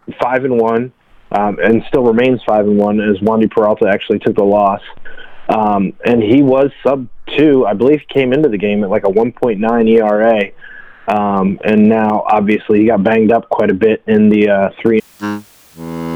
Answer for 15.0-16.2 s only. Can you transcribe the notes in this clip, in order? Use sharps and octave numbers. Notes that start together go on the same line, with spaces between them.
G#2
E2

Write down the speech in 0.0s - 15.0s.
five and one, um, and still remains five and one as Wandy Peralta actually took the loss. Um, and he was sub two. I believe he came into the game at like a 1.9 ERA. Um, and now, obviously, he got banged up quite a bit in the uh, three